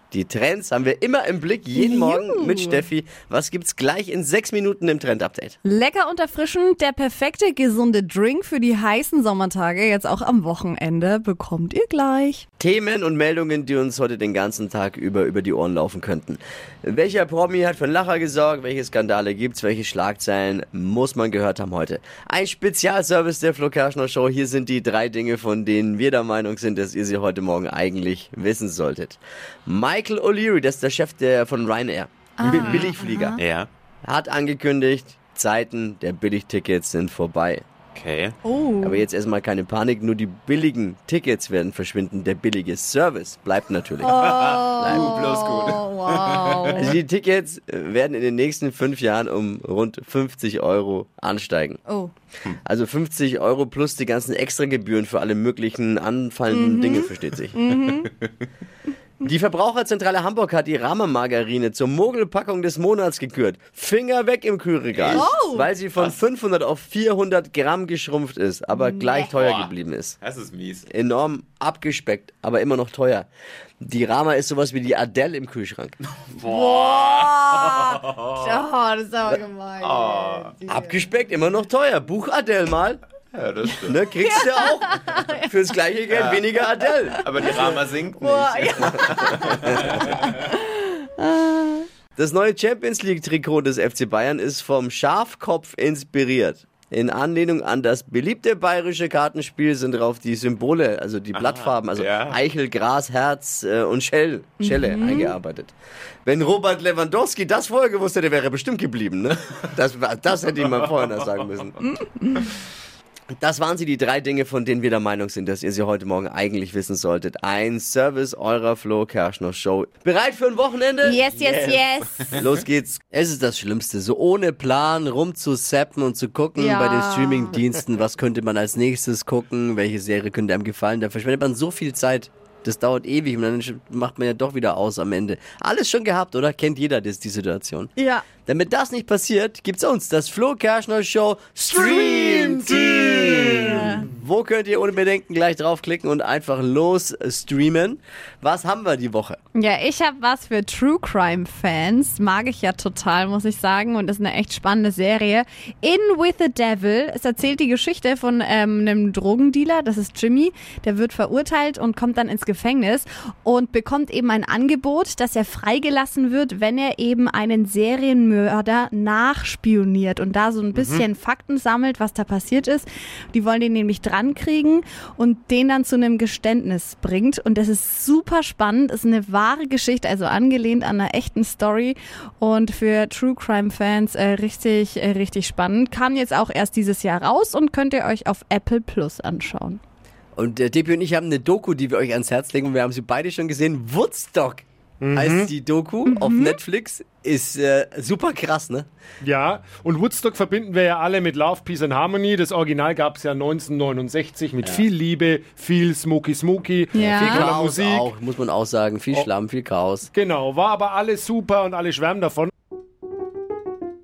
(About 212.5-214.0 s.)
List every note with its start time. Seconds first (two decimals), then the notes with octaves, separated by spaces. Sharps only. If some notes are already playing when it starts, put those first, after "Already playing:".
212.71 F#4
213.02 F#4
213.11 G4
213.19 F#4
213.34 G4
213.50 G#4
213.66 F#4
213.81 F4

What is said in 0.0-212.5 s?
Die Trends haben wir immer im Blick, jeden Morgen mit Steffi. Was gibt's gleich in sechs Minuten im Trend-Update? Lecker und erfrischend, der perfekte gesunde Drink für die heißen Sommertage, jetzt auch am Wochenende, bekommt ihr gleich. Themen und Meldungen, die uns heute den ganzen Tag über über die Ohren laufen könnten. Welcher Promi hat für einen Lacher gesorgt? Welche Skandale gibt's? Welche Schlagzeilen muss man gehört haben heute? Ein Spezialservice der Flo Kerschner Show. Hier sind die drei Dinge, von denen wir der Meinung sind, dass ihr sie heute Morgen eigentlich wissen solltet. Michael O'Leary, das ist der Chef der von Ryanair. Bi- Billigflieger. Ja. Hat angekündigt, Zeiten der Billigtickets sind vorbei. Okay. Oh. Aber jetzt erstmal keine Panik, nur die billigen Tickets werden verschwinden. Der billige Service bleibt natürlich. Uh, bloß gut. Oh, wow. Also die Tickets werden in den nächsten fünf Jahren um rund 50 Euro ansteigen. Oh. Also 50 Euro plus die ganzen Extragebühren für alle möglichen anfallenden Dinge, versteht sich. Die Verbraucherzentrale Hamburg hat die Rama-Margarine zur Mogelpackung des Monats gekürt. Finger weg im Kühlregal. Oh. Weil sie von 500 auf 400 Gramm geschrumpft ist, aber gleich teuer Boah. geblieben ist. Das ist mies. Enorm abgespeckt, aber immer noch teuer. Die Rama ist sowas wie die Adele im Kühlschrank. Oh, das ist aber gemein. Abgespeckt, immer noch teuer. Buch Adele mal. Ja, das stimmt. Ne, kriegst du auch fürs gleiche Geld weniger Adele. Aber die Rama singt nicht. Boah, ja. Das neue Champions League Trikot des FC Bayern ist vom Schafkopf inspiriert. In Anlehnung an das beliebte bayerische Kartenspiel sind drauf die Symbole, also die Blattfarben, also ja. Eichel, Gras, Herz äh, und Schell, Schelle eingearbeitet. Wenn Robert Lewandowski das vorher gewusst hätte, wäre er bestimmt geblieben. Ne? Das, das hätte ihm mal vorher noch sagen müssen. Das waren sie, die drei Dinge, von denen wir der Meinung sind, dass ihr sie heute Morgen eigentlich wissen solltet. Ein Service eurer Flo Kerschner Show. Bereit für ein Wochenende? Yes, yes, yes. Los geht's. Es ist das Schlimmste, so ohne Plan rumzusappen und zu gucken Ja. bei den Streamingdiensten, was könnte man als nächstes gucken, welche Serie könnte einem gefallen. Da verschwendet man so viel Zeit. Das dauert ewig und dann macht man ja doch wieder aus am Ende. Alles schon gehabt, oder? Kennt jeder das, die Situation. Ja. Damit das nicht passiert, gibt's uns, das Flo Kerschner Show Stream Team. Wo könnt ihr ohne Bedenken gleich draufklicken und einfach los streamen? Was haben wir die Woche? Ja, ich habe was für True Crime Fans. Mag ich ja total, muss ich sagen. Und ist eine echt spannende Serie. In with the Devil. Es erzählt die Geschichte von ähm, einem Drogendealer. Das ist Jimmy. Der wird verurteilt und kommt dann ins Gefängnis und bekommt eben ein Angebot, dass er freigelassen wird, wenn er eben einen Serienmörder nachspioniert und da so ein bisschen Fakten sammelt, was da passiert ist. Die wollen den nämlich dran kriegen und den dann zu einem Geständnis bringt. Und das ist super spannend, ist eine wahre Geschichte, also angelehnt an einer echten Story und für True Crime Fans äh, richtig, äh, richtig spannend. Kam jetzt auch erst dieses Jahr raus und könnt ihr euch auf Apple Plus anschauen. Und äh, Depi und ich haben eine Doku, die wir euch ans Herz legen. Und wir haben sie beide schon gesehen. Woodstock heißt die Doku auf Netflix. Ist äh, super krass, ne? Ja, und Woodstock verbinden wir ja alle mit Love, Peace and Harmony. Das Original gab es ja 1969 mit viel Liebe, viel Smoky Smoky, Ja. viel Chaos Musik. auch, muss man auch sagen. Viel Schlamm, viel Chaos. Genau, war aber alles super und alle schwärmen davon.